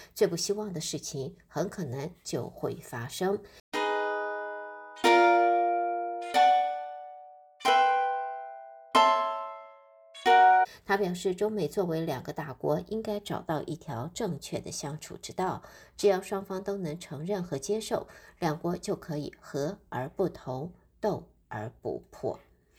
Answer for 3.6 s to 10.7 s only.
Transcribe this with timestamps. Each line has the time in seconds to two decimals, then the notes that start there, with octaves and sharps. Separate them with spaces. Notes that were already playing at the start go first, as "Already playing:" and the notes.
3.73 D#4 G#4 B4 D#5
5.04 F4 A#4 D5 F5
6.34 D5 F#5 A5 C#6
7.65 B4 E5 G5 C6
8.95 C#5 E5 A5 C6
10.26 F#4 A#4 D5 F#5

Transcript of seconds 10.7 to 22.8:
他表示，中美作为两个大国，应该找到一条正确的相处之道。只要双方都能承认和接受，两国。就可以和而不同，斗而不破。